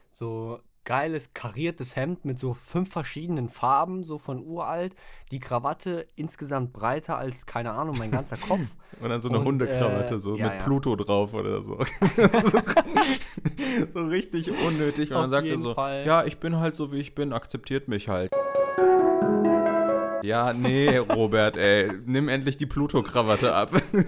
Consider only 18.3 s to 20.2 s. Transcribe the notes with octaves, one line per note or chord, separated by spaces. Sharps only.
C#5
C#5
F#4
E4
G#3
E4
E5
C#5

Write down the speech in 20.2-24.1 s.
Ja, nee, Robert, ey, nimm endlich die Pluto-Krawatte ab.